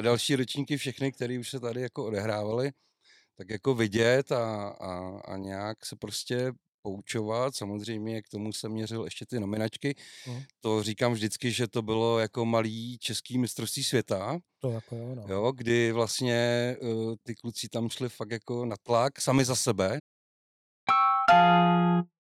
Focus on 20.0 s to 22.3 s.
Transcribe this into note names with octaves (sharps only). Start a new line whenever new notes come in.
G5 C#6 E6
F3 G#4 F5 A5 D#6 F6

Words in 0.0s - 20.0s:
další ročníky, všechny, které už se tady jako odehrávaly, tak jako vidět a, a, a nějak se prostě poučovat. Samozřejmě k tomu jsem měřil ještě ty nominačky. Mm. To říkám vždycky, že to bylo jako malý český mistrovství světa, To jako jo, no. jo, kdy vlastně uh, ty kluci tam šli fakt jako na tlak, sami za sebe,